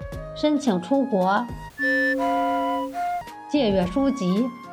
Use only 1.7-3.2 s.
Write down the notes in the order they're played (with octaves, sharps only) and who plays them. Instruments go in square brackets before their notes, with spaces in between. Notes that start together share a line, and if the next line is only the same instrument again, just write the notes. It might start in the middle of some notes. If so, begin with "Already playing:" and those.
[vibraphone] C#4 C5 [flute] A6
[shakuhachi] F5 [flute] B5
[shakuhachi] F5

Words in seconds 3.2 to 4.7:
借阅书籍，